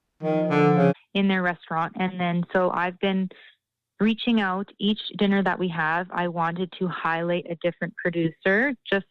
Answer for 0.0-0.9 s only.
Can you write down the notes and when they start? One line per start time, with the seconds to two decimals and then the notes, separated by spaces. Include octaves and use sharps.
0.23 D#3 F3
0.50 D3
0.77 C#3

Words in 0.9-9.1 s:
in their restaurant and then so I've been reaching out each dinner that we have, I wanted to highlight a different producer just